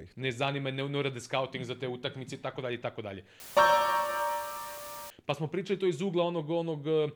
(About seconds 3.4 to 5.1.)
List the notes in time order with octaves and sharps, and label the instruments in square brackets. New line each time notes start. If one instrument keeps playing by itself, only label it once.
[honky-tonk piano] D5 A#5 C#6 E6 G6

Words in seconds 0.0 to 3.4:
ih. ne zanima, ne, ne urade scouting za te utakmice i tako dalje i tako dalje.